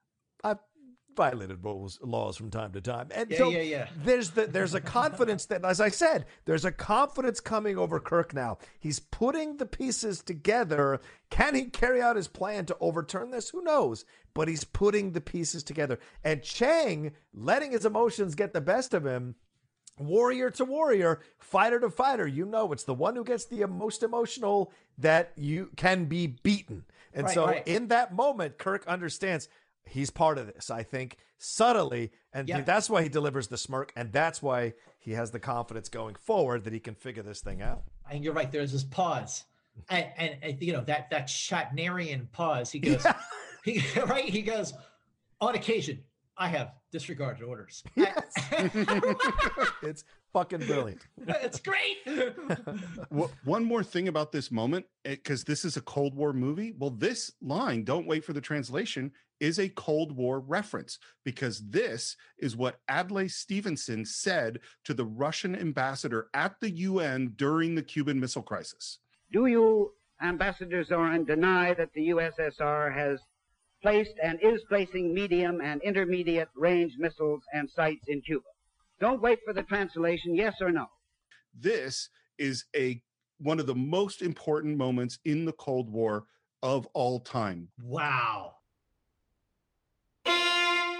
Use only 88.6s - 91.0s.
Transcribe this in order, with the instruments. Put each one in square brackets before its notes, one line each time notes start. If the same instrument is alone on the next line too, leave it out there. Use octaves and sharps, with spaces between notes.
[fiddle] F4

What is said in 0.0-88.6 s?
I've violated rules, laws from time to time. And yeah, so yeah, yeah. there's the, there's a confidence that, as I said, there's a confidence coming over Kirk now. He's putting the pieces together. Can he carry out his plan to overturn this? Who knows? But he's putting the pieces together. And Chang letting his emotions get the best of him warrior to warrior, fighter to fighter. You know, it's the one who gets the most emotional that you can be beaten. And right, so right. in that moment, Kirk understands he's part of this, I think, subtly. And Yeah. that's why he delivers the smirk. And that's why he has the confidence going forward that he can figure this thing out. And you're right. There's this pause, and, and, and, you know that that Shatnerian pause. He goes, he, right? He goes, on occasion, I have disregarded orders. it's fucking brilliant. it's great. Wha- one more thing about this moment, eh, because this is a Cold War movie. Well, this line, don't wait for the translation, is a Cold War reference because this is what Adlai Stevenson said to the Russian ambassador at the UN during the Cuban Missile Crisis. Do you, Ambassador Zorin, deny that the USSR has placed and is placing medium and intermediate range missiles and sites in Cuba? Don't wait for the translation, yes or no. This is a one of the most important moments in the Cold War of all time. Wow.